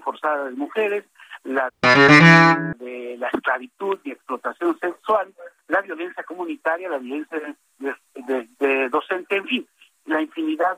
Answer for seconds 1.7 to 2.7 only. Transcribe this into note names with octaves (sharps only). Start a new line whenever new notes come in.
B2
C#3
D3
E3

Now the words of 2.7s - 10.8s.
de la esclavitud y explotación sexual, la violencia comunitaria, la violencia de, docente, en fin, la infinidad